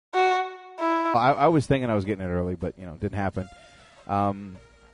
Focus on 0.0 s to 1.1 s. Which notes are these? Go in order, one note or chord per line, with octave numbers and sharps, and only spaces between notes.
F#4
E4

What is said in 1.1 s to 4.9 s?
I, I was thinking I was getting it early, but you know, didn't happen. Um,